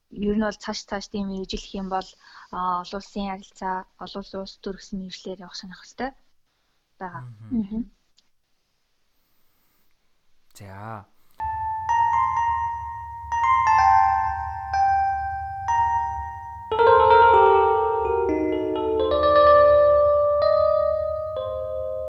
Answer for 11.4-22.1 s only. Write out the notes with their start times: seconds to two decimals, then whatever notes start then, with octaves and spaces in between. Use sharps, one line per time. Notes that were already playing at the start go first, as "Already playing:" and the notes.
Already playing: A5
11.89 A#5
12.13 C6
12.37 A#5
13.32 A#5
13.44 C6
13.67 A5
13.78 G5
14.74 G5
15.68 A#5
16.72 A4
16.79 A#4
16.87 C5
17.00 A4
17.10 A#4
17.22 A4
17.34 G4
17.46 G4
18.05 F#4
18.29 D#4
18.53 A4
18.76 A4
19.00 C5
19.11 D5
19.23 D5
19.36 D5
19.47 D5
20.42 D#5
21.37 C5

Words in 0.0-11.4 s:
ер нь бол цааш цааш тийм гэх юм бол олон улсын харилцаа, олон улс төр гэсэн мэдлэлээр явах сонирхолтой байгаа. За.